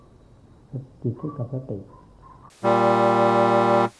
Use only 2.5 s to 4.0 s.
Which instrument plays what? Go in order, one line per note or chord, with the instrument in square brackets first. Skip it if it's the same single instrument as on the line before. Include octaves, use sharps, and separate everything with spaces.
[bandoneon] A#2 G3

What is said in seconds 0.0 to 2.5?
จิตที่กับสติ